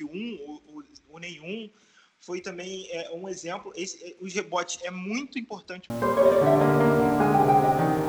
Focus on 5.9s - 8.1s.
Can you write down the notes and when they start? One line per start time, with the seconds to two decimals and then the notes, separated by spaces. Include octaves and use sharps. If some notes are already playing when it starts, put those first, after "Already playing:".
Already playing: A#2
6.02 G3 C5
6.17 C#5
6.21 G3 D#5
6.32 D5
6.41 D3 E5
6.61 A#3 D#5
6.80 A#3
6.99 D3
7.20 G#3 G#5
7.34 G5
7.40 C3
7.49 G5
7.59 C3 D#5
7.78 D#3 D5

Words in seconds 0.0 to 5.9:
um, ou, nenhum foi também é, um exemplo. Esse, é, os rebotes é muito importante